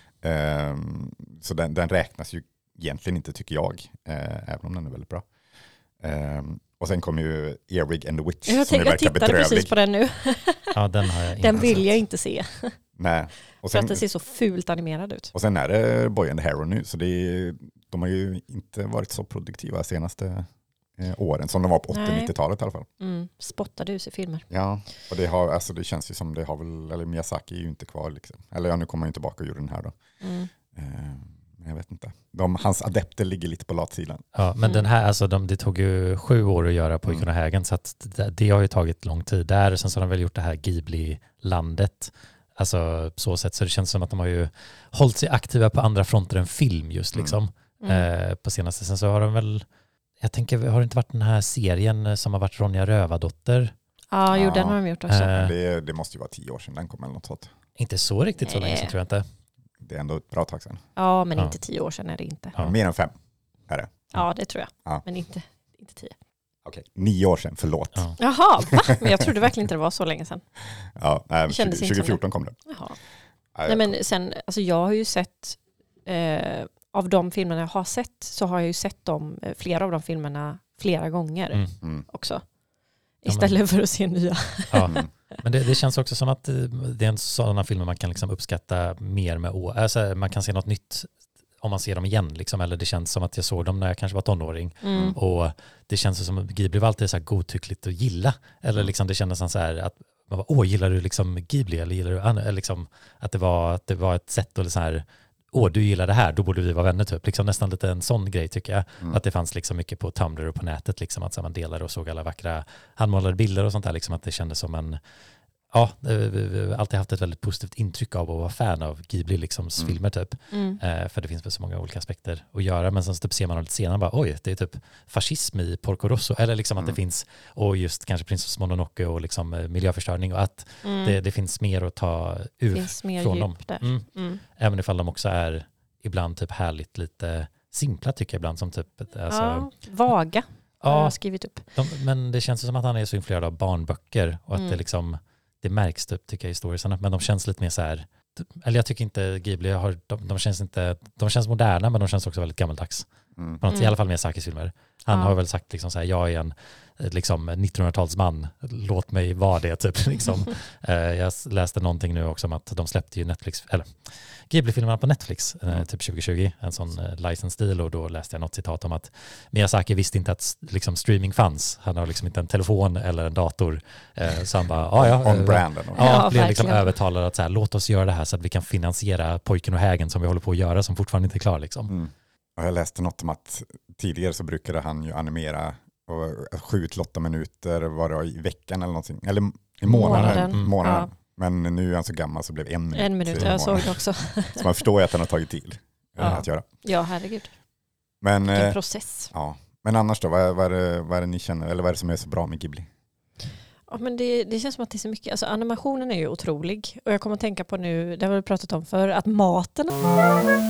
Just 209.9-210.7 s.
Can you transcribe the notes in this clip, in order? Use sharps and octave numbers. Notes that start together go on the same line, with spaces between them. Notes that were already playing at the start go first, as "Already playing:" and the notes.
Already playing: C#3
F3
E5
A#2 F5
D5
E5
A3
C#5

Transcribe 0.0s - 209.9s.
Ehm, så den, den räknas ju egentligen inte tycker jag, eh, även om den är väldigt bra. Ehm, och sen kom ju Earwig and the Witch Jag, som jag verkar tittade bedrövlig. precis på den nu. Ja, den har jag inte Den vill sett. jag inte se. Nej. Och För sen, att den ser så fult animerad ut. och sen är det Boy and the Hero nu, så det är, de har ju inte varit så produktiva senaste åren, som de var på 80 Nej. 90-talet i alla fall. Mm. Spottade ut i filmer. Ja, och det, har, alltså det känns ju som det har väl, eller Miyazaki är ju inte kvar liksom. Eller ja, nu kommer han ju tillbaka och gjorde den här då. Mm. Eh, men jag vet inte. De, hans adepter ligger lite på latsidan. Ja, men Mm. den här, alltså de, det tog ju sju år att göra på Mm. Hägen, så att det, det har ju tagit lång tid där. Sen så har de väl gjort det här Ghibli-landet. Alltså så sätt, så det känns som att de har ju hållit sig aktiva på andra fronter än film just Mm. liksom. Mm. Eh, på senaste. Sen så har de väl, jag tänker, har det inte varit den här serien som har varit Ronja Rövardotter? Ja, jo Ja. den har de gjort också. Eh, Det, det måste ju vara tio år sedan den kom eller något sånt. inte så riktigt så Nej. länge sedan tror jag inte. Det är ändå ett bra tag sedan. Ja, men Ja. inte tio år sedan är det inte. Ja. Mer än fem är det. Ja, det tror jag. Ja. Men inte, inte tio. Okej, nio år sedan, förlåt. Ja. Jaha, va? Men jag trodde verkligen inte det var så länge sedan. Ja, Det kändes 20, inte som 2014 kom den. Jaha. Ja, Nej, men sen, alltså jag har ju sett, eh, av de filmerna jag har sett, så har jag ju sett dem, eh, flera av de filmerna flera gånger Mm. Mm. också. Ja, men- Istället för att se nya. Ja. Mm. Men det, det känns också som att eh, det är en sådana filmer man kan liksom uppskatta mer med år. Alltså, man kan se något nytt om man ser dem igen, liksom. eller det känns som att jag såg dem när jag kanske var tonåring. Mm. Och det känns som att Ghibli var alltid så här godtyckligt att gilla. Eller liksom det kändes som så här att man bara, åh, gillar du liksom Ghibli eller gillar du, an-" eller liksom att det var, att det var ett sätt att så här, åh, du gillar det här, då borde vi vara vänner typ. Liksom nästan lite en sån grej tycker jag. Mm. Att det fanns liksom mycket på Tumblr och på nätet, liksom att man delade och såg alla vackra handmålade bilder och sånt där, liksom att det kändes som en, ja, eh, vi har alltid haft ett väldigt positivt intryck av att vara fan av Ghibli, liksom Mm. filmer typ. Mm. Eh, för det finns väl så många olika aspekter att göra. Men sen typ ser man lite senare bara oj, det är typ fascism i Porco Rosso. Eller liksom att Mm. det finns, och just kanske Prinsess Mononoke och liksom eh, miljöförstöring och att Mm. det, det finns mer att ta ur finns mer från dem. där. Mm. Mm. Även ifall de också är ibland typ härligt lite simpla tycker jag ibland som typ, alltså, ja, vaga har ja, jag skrivit upp. de, men det känns som att han är så influerad av barnböcker och att Mm. det liksom, det märks typ tycker jag i storiesarna, men de känns lite mer så här, eller jag tycker inte Ghibli har, de, de känns inte, de känns moderna men de känns också väldigt gammaldags. Mm. På något, Mm. I alla fall med Sakis filmer. Han Ja. har väl sagt liksom så här, jag är en eh, liksom 1900-talsman, låt mig vara det typ. Liksom. Eh, jag läste någonting nu också om att de släppte ju Netflix, eller Ghibli-filmerna på Netflix, eh, Mm. typ 2020, en sån eh, license deal och då läste jag något citat om att Miyazaki visste inte att liksom, streaming fanns. Han har liksom inte en telefon eller en dator. Eh, så han bara, ja ja. On eh, branden. Ja, Ja, blev liksom övertalad att så här, låt oss göra det här så att vi kan finansiera Pojken och hägen som vi håller på att göra som fortfarande inte är klar liksom. Mm. Och jag läste något om att tidigare så brukade han ju animera och sju till åtta minuter var det i veckan eller någonting. Eller i månaden. Månaden. Mm. månaden. Men nu är han så gammal så blev en minut. En minut, jag såg det också. Så man förstår ju att han har tagit till eh, Ja. att göra. Ja, herregud. Men, Vilken eh, process. ja. Men annars då, vad är, vad, är det, vad är det ni känner, eller vad är det som är så bra med Ghibli? Ja, men det, det känns som att det är så mycket, alltså animationen är ju otrolig. Och jag kommer att tänka på nu, det har vi pratat om för att maten